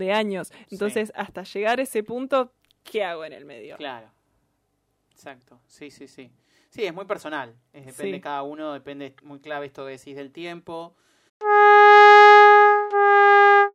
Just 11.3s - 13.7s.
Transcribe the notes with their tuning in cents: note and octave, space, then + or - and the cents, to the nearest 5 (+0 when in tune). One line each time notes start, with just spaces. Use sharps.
G#4 -5
G#4 -45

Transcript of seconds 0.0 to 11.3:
de años. Entonces, hasta llegar a ese punto, ¿qué hago en el medio? Claro. Exacto. Sí, sí, sí. Sí, es muy personal. Es, depende Sí. de cada uno, depende muy clave esto que decís del tiempo,